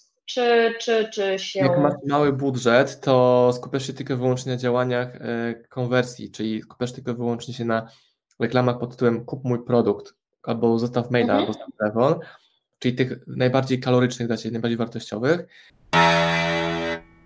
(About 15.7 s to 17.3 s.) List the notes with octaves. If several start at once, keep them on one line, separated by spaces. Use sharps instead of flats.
E2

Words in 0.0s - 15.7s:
czy, czy, czy się... Jak masz mały budżet, to skupiasz się tylko wyłącznie na działaniach e, konwersji, czyli skupiasz tylko wyłącznie się na reklamach pod tytułem kup mój produkt, albo zostaw maila, mhm. albo zostaw telefon, czyli tych najbardziej kalorycznych dla Ciebie, najbardziej wartościowych,